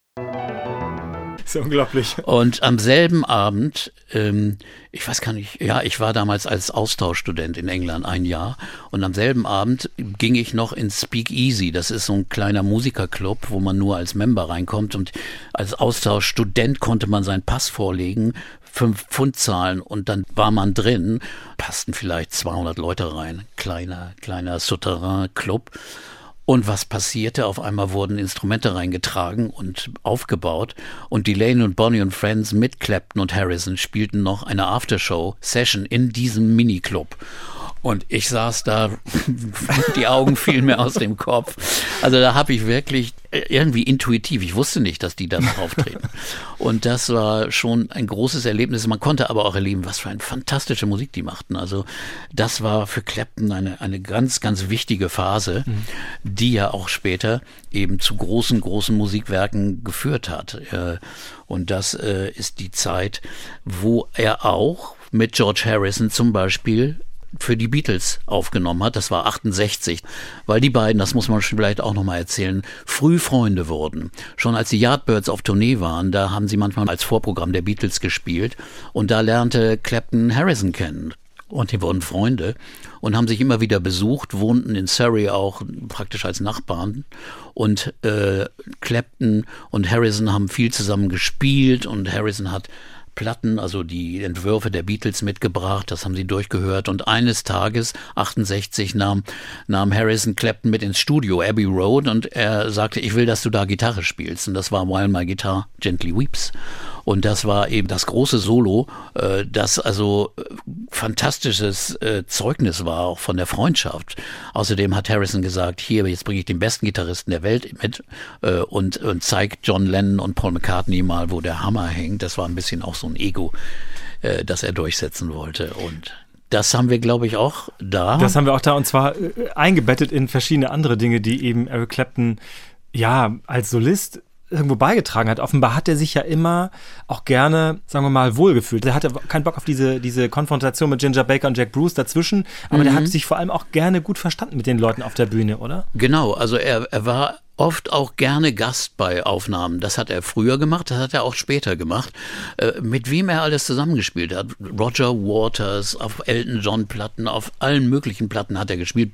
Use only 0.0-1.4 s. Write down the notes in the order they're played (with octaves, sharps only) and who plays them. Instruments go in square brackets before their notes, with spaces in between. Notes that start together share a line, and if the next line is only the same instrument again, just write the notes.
[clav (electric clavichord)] B2 [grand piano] E5
[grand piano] E5
[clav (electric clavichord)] B2 [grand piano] G5
[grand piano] F#5
[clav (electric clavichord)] A3 [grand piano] D5
[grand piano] F#5
[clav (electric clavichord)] B2 [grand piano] A5
[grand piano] B4
[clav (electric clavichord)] E2
E2
[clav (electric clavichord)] E3 [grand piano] A4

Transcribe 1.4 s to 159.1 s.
Das ist unglaublich. Und am selben Abend, ähm, ich weiß gar nicht, ja, ich war damals als Austauschstudent in England ein Jahr und am selben Abend ging ich noch ins Speak Easy. Das ist so ein kleiner Musikerclub, wo man nur als Member reinkommt und als Austauschstudent konnte man seinen Pass vorlegen, fünf Pfund zahlen und dann war man drin, passten vielleicht 200 Leute rein, kleiner, kleiner Souterrain-Club. Und was passierte? Auf einmal wurden Instrumente reingetragen und aufgebaut und Delaney und Bonnie und Friends mit Clapton und Harrison spielten noch eine Aftershow-Session in diesem Miniclub. Und ich saß da, die Augen fielen mir aus dem Kopf. Also da habe ich wirklich irgendwie intuitiv, ich wusste nicht, dass die da noch auftreten. Und das war schon ein großes Erlebnis. Man konnte aber auch erleben, was für eine fantastische Musik die machten. Also das war für Clapton eine, eine ganz, ganz wichtige Phase, mhm. die ja auch später eben zu großen, großen Musikwerken geführt hat. Und das ist die Zeit, wo er auch mit George Harrison zum Beispiel für die Beatles aufgenommen hat. Das war 68, weil die beiden, das muss man vielleicht auch nochmal erzählen, früh Freunde wurden. Schon als die Yardbirds auf Tournee waren, da haben sie manchmal als Vorprogramm der Beatles gespielt und da lernte Clapton Harrison kennen. Und die wurden Freunde und haben sich immer wieder besucht, wohnten in Surrey auch praktisch als Nachbarn. Und äh, Clapton und Harrison haben viel zusammen gespielt und Harrison hat Platten, also die Entwürfe der Beatles mitgebracht, das haben sie durchgehört und eines Tages, 68, nahm, nahm Harrison Clapton mit ins Studio, Abbey Road, und er sagte, ich will, dass du da Gitarre spielst. Und das war While My Guitar Gently Weeps. Und das war eben das große Solo, äh, das also äh, fantastisches äh, Zeugnis war, auch von der Freundschaft. Außerdem hat Harrison gesagt, hier, jetzt bringe ich den besten Gitarristen der Welt mit äh, und, und zeigt John Lennon und Paul McCartney mal, wo der Hammer hängt. Das war ein bisschen auch so ein Ego, äh, das er durchsetzen wollte. Und das haben wir, glaube ich, auch da. Das haben wir auch da und zwar äh, eingebettet in verschiedene andere Dinge, die eben Eric Clapton ja als Solist irgendwo beigetragen hat. Offenbar hat er sich ja immer auch gerne, sagen wir mal, wohlgefühlt. Er hatte keinen Bock auf diese, diese Konfrontation mit Ginger Baker und Jack Bruce dazwischen, aber mhm. der hat sich vor allem auch gerne gut verstanden mit den Leuten auf der Bühne, oder? Genau, also er, er war oft auch gerne Gast bei Aufnahmen. Das hat er früher gemacht, das hat er auch später gemacht. Äh, mit wem er alles zusammengespielt hat. Roger Waters, auf Elton John Platten, auf allen möglichen Platten hat er gespielt.